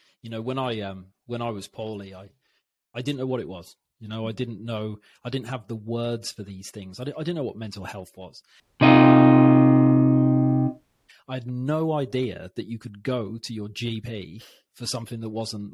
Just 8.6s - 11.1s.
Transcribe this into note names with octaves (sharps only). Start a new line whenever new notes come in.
C3 D#4 F4